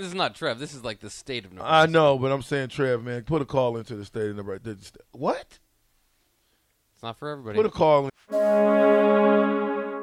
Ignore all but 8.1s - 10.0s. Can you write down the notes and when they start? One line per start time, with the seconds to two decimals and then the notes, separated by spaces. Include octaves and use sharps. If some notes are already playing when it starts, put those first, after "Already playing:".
8.33 G#3 C#4 D#5